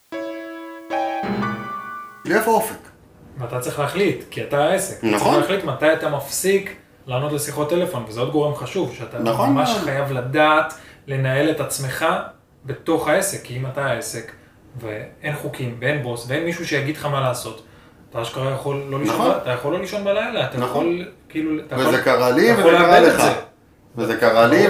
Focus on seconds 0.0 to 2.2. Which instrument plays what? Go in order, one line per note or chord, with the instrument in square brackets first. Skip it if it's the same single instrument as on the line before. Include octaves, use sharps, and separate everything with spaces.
[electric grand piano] E4 C#5
E4 C#5 D#5 G5 G#5
C2 A#2 G3 G#3
C#6 D6 F#6 B6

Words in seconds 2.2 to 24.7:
שלי? איפה האופק? ואתה צריך להחליט, כי אתה העסק. אתה נכון. צריך להחליט מתי אתה מפסיק לענות לשיחות טלפון, וזה עוד גורם חשוב, שאתה נכון ממש מאוד. חייב לדעת לנהל את עצמך בתוך העסק, כי אם אתה העסק, ואין חוקים, ואין בוס, ואין מישהו שיגיד לך מה לעשות, אתה אשכרה יכול לא לישון, נכון. אתה יכול לא לישון בלילה, אתה נכון. יכול, כאילו, אתה יכול... וזה קרה לי אתה וזה יכול קרה לך. זה. וזה קרה לי.